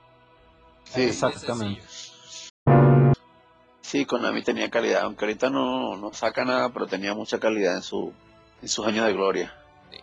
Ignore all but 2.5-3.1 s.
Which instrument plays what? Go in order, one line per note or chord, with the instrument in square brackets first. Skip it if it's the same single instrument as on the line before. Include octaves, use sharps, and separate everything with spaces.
[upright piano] A#2 F#3 B3 D4 F4 [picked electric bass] C#3